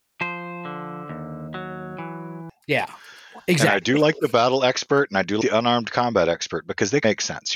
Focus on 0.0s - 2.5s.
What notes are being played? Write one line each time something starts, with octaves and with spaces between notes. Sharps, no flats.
F3 C5
D3
D#2
F#3
E3